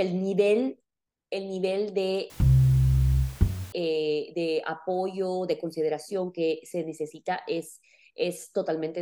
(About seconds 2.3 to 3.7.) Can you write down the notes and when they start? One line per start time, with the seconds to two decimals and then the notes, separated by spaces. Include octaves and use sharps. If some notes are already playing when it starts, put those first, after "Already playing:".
2.40 C2
3.41 F#2